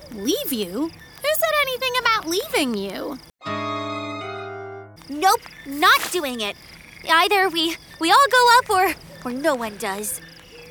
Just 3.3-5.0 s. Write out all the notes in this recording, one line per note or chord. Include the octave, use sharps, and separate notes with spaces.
G#2 G#3 D4 E4 C#6 D#6 C7
G4 F5 F#5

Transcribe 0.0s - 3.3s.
Leave you? Who said anything about leaving you?